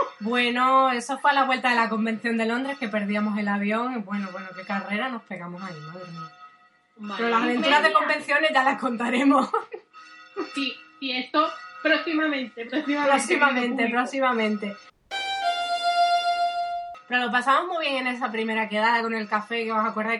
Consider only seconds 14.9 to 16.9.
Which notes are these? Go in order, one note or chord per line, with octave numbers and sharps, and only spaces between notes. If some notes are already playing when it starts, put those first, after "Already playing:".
G5
F5